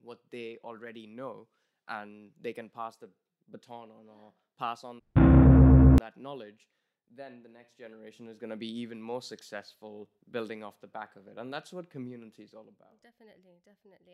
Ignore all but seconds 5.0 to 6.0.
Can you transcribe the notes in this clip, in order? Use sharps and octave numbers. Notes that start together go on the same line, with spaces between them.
C#2 C3 E3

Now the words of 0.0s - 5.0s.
what they already know and they can pass the baton on or pass on